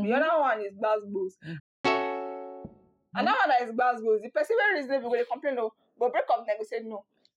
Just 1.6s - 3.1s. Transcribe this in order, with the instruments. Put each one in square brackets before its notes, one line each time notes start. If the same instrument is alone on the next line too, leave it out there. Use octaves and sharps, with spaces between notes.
[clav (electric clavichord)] C#4 F#4 A4 C#5 E5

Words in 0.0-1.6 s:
The mhm, other one is buzzbuzz. mhm.